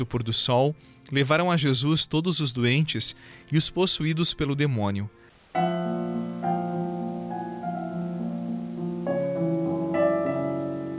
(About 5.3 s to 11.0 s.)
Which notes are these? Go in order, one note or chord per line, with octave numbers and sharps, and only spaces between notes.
F3 E5 F#5
A#2
A#2
F3 F5 G5
F3
A#2
A#2 F#5 G#5
F3 F5
E5 F#5
F3
A#2
A#2
F3
C#3 C#5
E3
F#2
F#2 D5 E5
C#3 E5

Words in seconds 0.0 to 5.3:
do pôr do sol, levaram a Jesus todos os doentes e os possuídos pelo demônio.